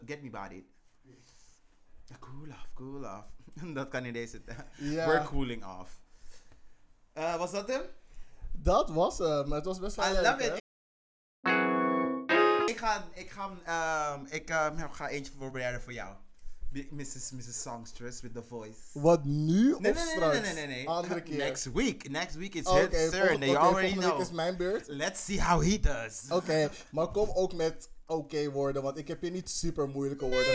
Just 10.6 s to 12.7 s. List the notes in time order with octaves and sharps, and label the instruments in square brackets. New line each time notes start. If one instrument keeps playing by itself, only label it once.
[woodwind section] F#2 E3 C#6 [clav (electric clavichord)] F#3 F#4 G#4 [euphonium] C4
[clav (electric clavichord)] D#4 C5 C#5 [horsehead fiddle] F4 G#4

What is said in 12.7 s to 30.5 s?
Ik ga, ik ga, ehm, ik, ehm, ga eentje voorbereiden voor jou. Mrs. Mrs. Songstress with the voice. Wat nu Nee, of nee, nee, nee, straks? nee, nee, nee. Andere keer. Next week. Next week is Oké, his turn. You already volgende week know. is mijn beurt. Let's see how he does. Oké, maar kom ook met oké woorden, want ik heb je niet super moeilijke woorden